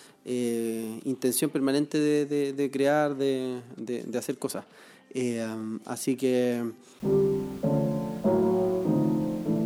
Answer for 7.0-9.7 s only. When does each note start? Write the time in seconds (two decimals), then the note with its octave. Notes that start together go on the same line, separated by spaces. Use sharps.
7.02 F2 D3 G3
7.63 D3 F3 A3 C#4
8.24 A2 F#3 A#3
8.85 D3 F3 A3 C4 D#4
9.46 E3 A3 D4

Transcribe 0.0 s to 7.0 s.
eh, intención permanente de, de, de crear, de, de, hacer cosas. Um, así que,